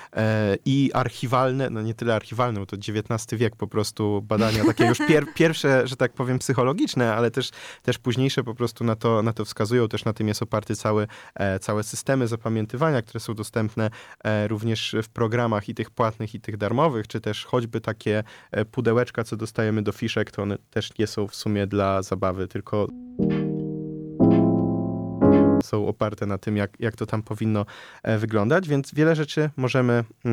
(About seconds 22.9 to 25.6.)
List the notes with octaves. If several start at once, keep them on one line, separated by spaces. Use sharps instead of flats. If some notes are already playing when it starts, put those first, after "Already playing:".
Already playing: B3
D#3 G3 A#3
A2 F3 G#3 C4 E4
G2 E3 G#3 C#4 F4